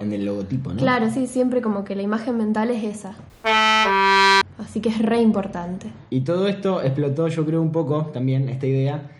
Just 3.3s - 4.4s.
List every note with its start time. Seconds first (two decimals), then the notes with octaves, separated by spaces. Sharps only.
3.45 A3
3.86 G3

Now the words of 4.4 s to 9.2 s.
Así que es re importante. Y todo esto explotó, yo creo, un poco también esta idea.